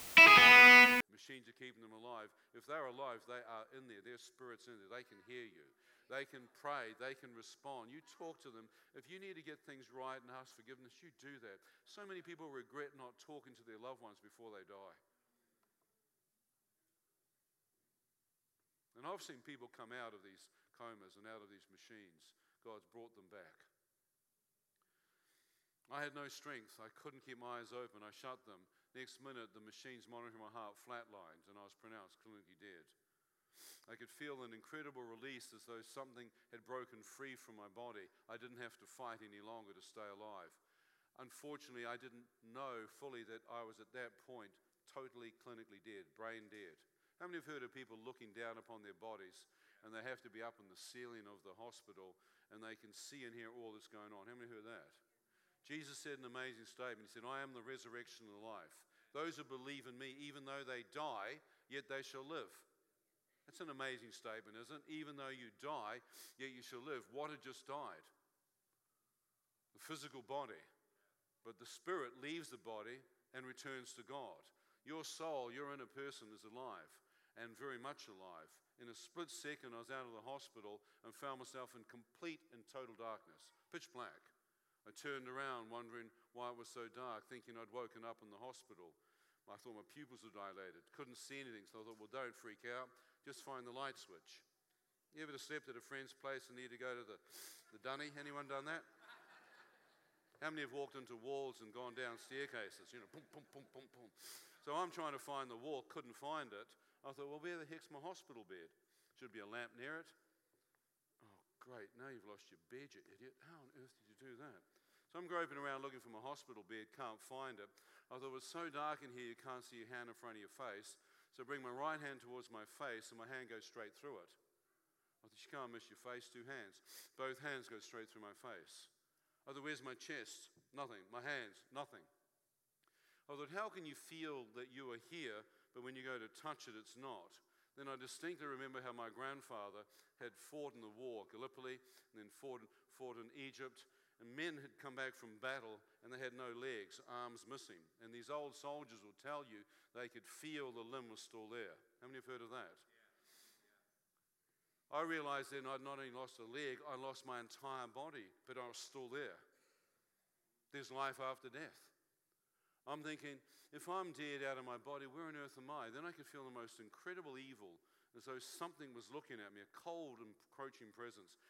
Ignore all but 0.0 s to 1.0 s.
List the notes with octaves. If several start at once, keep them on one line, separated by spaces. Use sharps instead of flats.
E4
G#4
B3